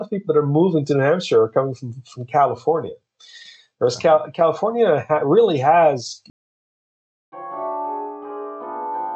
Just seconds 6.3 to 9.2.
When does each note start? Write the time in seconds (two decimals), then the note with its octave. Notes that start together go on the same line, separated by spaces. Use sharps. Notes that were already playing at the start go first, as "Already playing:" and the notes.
7.32 F3 C#5 G5
7.51 F#3 D4 A4 E5
7.85 G#4
8.22 G#4 A#4 C5 D5
8.60 B3 F4 A4 A5
8.94 F3 G5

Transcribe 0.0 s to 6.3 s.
of people that are moving to New Hampshire are coming from, from California. Whereas Cal- California ha- really has